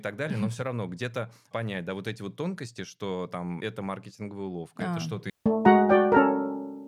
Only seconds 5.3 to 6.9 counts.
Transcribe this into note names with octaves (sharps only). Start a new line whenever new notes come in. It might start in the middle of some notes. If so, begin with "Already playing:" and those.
A3
G#3 F#4 F#5 A#5
F#4 D5 G5
C#4 A4 A#4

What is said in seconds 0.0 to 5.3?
и так далее, но все равно где-то понять, да, вот эти вот тонкости, что там это маркетинговая уловка, а, это что-то